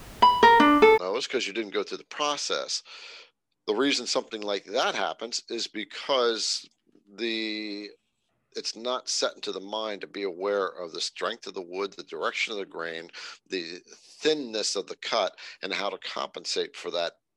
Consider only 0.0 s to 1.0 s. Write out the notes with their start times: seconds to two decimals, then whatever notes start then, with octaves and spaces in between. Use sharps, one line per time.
0.22 B5
0.43 A#4
0.60 D4
0.82 A4